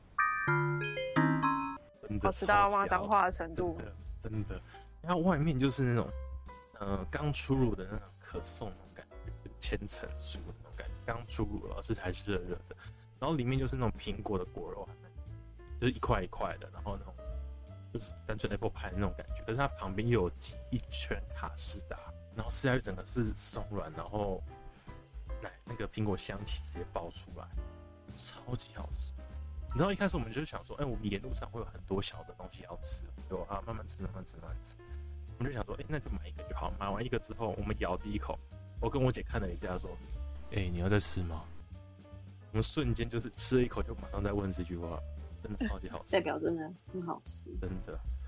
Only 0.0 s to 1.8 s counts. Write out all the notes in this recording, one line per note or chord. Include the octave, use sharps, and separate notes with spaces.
D6 D#6 G6 A6 A#6 D7
D3 F4 B5 F6
G#4 D#7 G7
C5
D#3 C4 C#4 D#4 E4
C#4 A#5 C6 E6 D#7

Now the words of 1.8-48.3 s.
真的好吃到骂脏话的程度，真的。然后外面就是那种，呃，刚出炉的那种可颂，千层酥那种感觉，刚出炉了，是还是热热的。然后里面就是那种苹果的果肉，就是一块一块的，然后那种 就是单纯 apple pie 那种感觉，可是它旁边又有挤一圈卡士达。然后吃下去整个是松软，然后奶那个苹果香气直接爆出来，超级好吃。你知道一开始我们就想说，哎，我们沿路上会有很多小的东西要吃，就啊慢慢吃，慢慢吃，慢慢吃。我们就想说，哎，那就买一个就好。买完一个之后，我们咬第一口，我跟我姐看了一下，说，哎，你要再吃吗？我们瞬间就是吃了一口，就马上在问这句话，真的超级好吃，代表真的很好吃，真的。